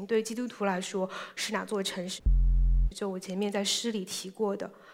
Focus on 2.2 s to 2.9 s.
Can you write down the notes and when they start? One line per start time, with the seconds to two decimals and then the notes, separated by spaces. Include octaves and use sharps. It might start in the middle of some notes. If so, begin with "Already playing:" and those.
2.26 F1